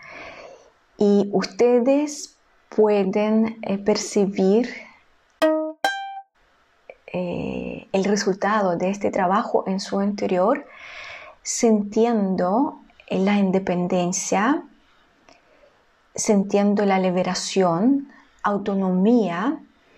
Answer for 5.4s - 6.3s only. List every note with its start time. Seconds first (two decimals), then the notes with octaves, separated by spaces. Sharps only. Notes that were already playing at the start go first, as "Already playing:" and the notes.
5.42 D#4
5.84 G5